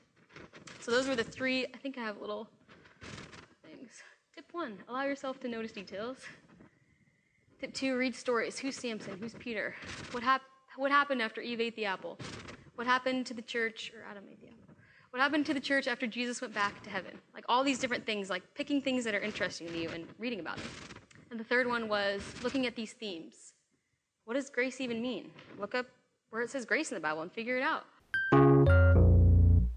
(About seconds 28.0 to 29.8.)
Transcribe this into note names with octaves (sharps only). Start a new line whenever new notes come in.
G6
C#3 F4
F2 C#5 F6
A#1